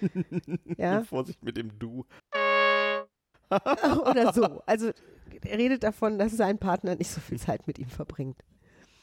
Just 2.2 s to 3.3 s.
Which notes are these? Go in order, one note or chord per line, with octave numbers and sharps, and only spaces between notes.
G#3 C#5